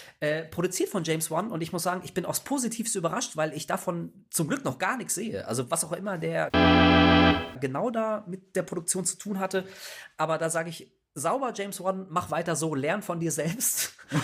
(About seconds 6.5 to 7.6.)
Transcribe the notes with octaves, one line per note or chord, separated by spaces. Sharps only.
F2 B3 D4 G#4 E5 G5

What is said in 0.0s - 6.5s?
Äh, produziert von James Wan und ich muss sagen, ich bin aufs Positivste überrascht, weil ich davon zum Glück noch gar nichts sehe. Also was auch immer der